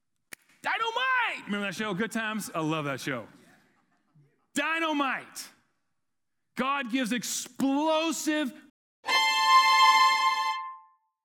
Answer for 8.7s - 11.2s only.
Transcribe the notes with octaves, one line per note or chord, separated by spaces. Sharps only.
A5 C6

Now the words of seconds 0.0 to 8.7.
Dynamite! Remember that show, Good Times? I love that show. Dynamite. God gives explosive